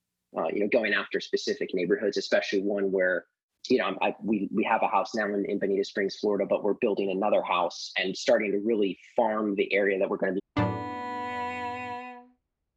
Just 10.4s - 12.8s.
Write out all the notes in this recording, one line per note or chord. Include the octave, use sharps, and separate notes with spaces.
F#2 A2 B3 D4